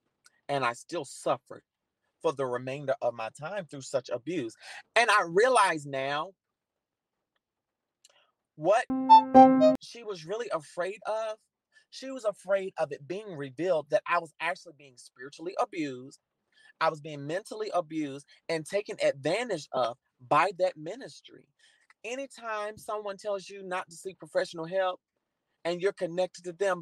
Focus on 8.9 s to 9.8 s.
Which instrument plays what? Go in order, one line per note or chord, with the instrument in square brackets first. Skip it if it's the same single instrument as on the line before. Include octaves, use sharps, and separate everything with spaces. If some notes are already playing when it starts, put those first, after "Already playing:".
Already playing: [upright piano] C4
[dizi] A5
[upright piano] C4 [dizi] G5
[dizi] D#5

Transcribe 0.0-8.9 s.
And I still suffered for the remainder of my time through such abuse. And I realize now what